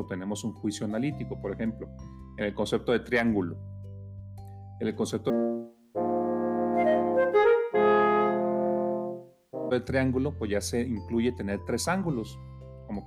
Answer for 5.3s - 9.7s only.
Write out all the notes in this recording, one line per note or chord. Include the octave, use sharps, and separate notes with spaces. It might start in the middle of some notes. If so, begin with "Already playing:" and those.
Already playing: A#2 A#3
G#2 F3 A#3
F5
D#5
C5
G#4
A#4
C3 F3 G#3 G#4
C3 D#3 A#3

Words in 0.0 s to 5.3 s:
obtenemos un juicio analítico, por ejemplo, en el concepto de triángulo. En el concepto